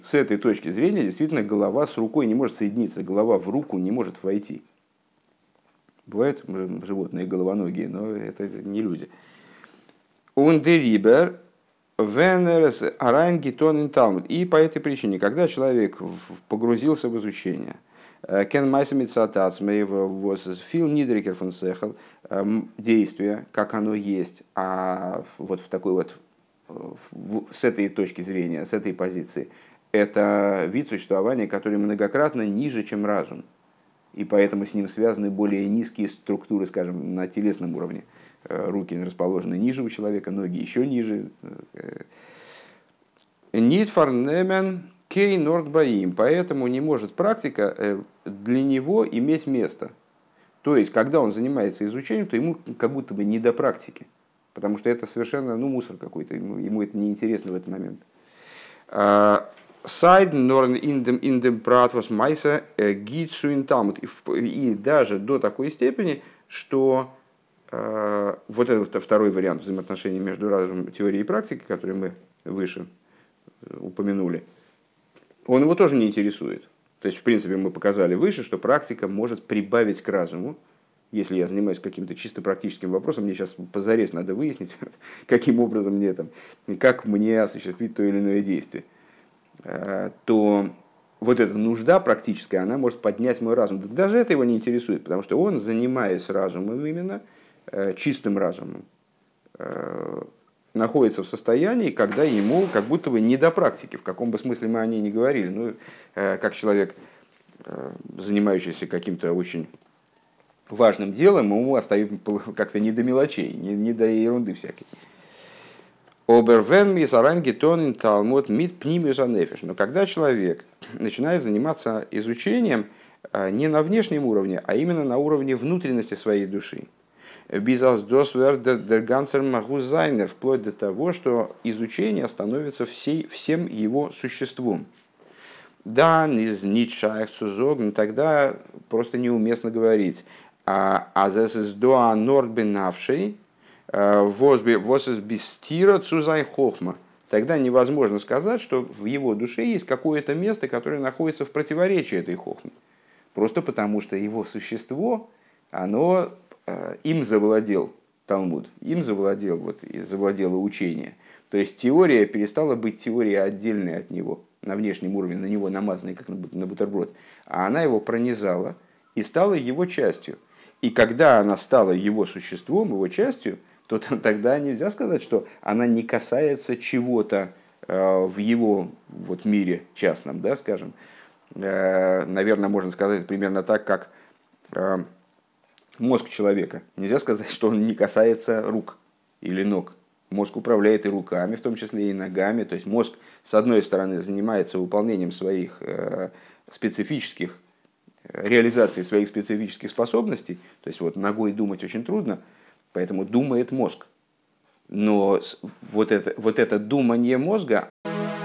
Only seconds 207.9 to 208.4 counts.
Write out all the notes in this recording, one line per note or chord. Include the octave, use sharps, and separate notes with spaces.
E3 G#3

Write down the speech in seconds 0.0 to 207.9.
с этой точки зрения действительно голова с рукой не может соединиться, голова в руку не может войти. Бывают животные головоногие, но это не люди. Ундерибер Венерс Арангитон Талмуд. И по этой причине, когда человек погрузился в изучение, э, Кен Майсамицатацмейв Фил Нидрикер фон Сехал, эм, действие, как оно есть, а вот в такой вот с этой точки зрения, с этой позиции, это вид существования, который многократно ниже, чем разум. И поэтому с ним связаны более низкие структуры, скажем, на телесном уровне. Э, руки расположены ниже у человека, ноги еще ниже. Нит фарнемен кей нордбаим. Поэтому не может практика э, для него иметь место. То есть, когда он занимается изучением, то ему как будто бы не до практики. Потому что это совершенно ну, мусор какой-то, ему, ему это неинтересно в этот момент. Сайд норн индем индем пратвос майса э, гитсу И даже до такой степени, что а, вот это второй вариант взаимоотношений между разумом, теорией и практикой, который мы выше э, упомянули, он его тоже не интересует. То есть, в принципе, мы показали выше, что практика может прибавить к разуму. Если я занимаюсь каким-то чисто практическим вопросом, мне сейчас позарез надо выяснить, каким образом мне там, как мне осуществить то или иное действие, то вот эта нужда практическая, она может поднять мой разум. Даже это его не интересует, потому что он, занимаясь разумом именно, Э, чистым разумом, э, находится в состоянии, когда ему как будто бы не до практики, в каком бы смысле мы о ней не говорили. Ну, э, как человек, занимающийся каким-то очень важным делом, ему остается как-то не до мелочей, не, не до ерунды всякой. Обервен мисаранги тонин талмот мит пнимиус анефиш. Но когда человек начинает заниматься изучением не на внешнем уровне, а именно на уровне внутренности своей души, магузайнер, вплоть до того, что изучение становится всей, всем его существом. Да, из Ницшаях Цузогн, тогда просто неуместно говорить. А this is доа нордбенавший, воз из бестира цузай хохма. Тогда невозможно сказать, что в его душе есть какое-то место, которое находится в противоречии этой хохме. Просто потому, что его существо, оно Э, им завладел Талмуд, им завладел, вот, завладело учение. То есть теория перестала быть теорией отдельной от него, на внешнем уровне, на него намазанной, как на бутерброд. А она его пронизала и стала его частью. И когда она стала его существом, его частью, то тогда нельзя сказать, что она не касается чего-то э, в его вот, мире частном, да, скажем. Э, наверное, можно сказать примерно так, как мозг человека. Нельзя сказать, что он не касается рук или ног. Мозг управляет и руками, в том числе и ногами. То есть мозг, с одной стороны, занимается выполнением своих э, специфических, э, реализацией своих специфических способностей. То есть вот ногой думать очень трудно, поэтому думает мозг. Но вот это, вот это думание мозга,